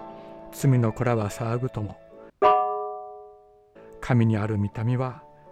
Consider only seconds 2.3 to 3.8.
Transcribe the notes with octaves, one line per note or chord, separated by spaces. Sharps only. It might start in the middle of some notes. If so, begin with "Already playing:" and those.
G#4 D#5 F#5 B5 D6